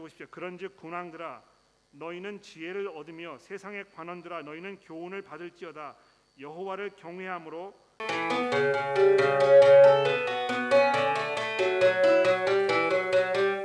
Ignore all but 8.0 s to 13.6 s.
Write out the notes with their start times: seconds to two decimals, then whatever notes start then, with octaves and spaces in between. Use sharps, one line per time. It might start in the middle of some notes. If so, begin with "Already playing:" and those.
Already playing: A3
8.09 E3
8.30 B3
8.52 C#3
8.74 C#3
8.96 G3
9.18 C#3
9.40 C#4
9.62 C#3
9.84 A4
10.05 B3
10.27 F#4
10.49 B3
10.71 C#4
10.94 D3
11.15 A3
11.37 A3
11.59 F#3
11.81 F#3
12.03 E4
12.25 F#3
12.47 G3
12.69 E3
12.91 F#3
13.13 F#3
13.35 G3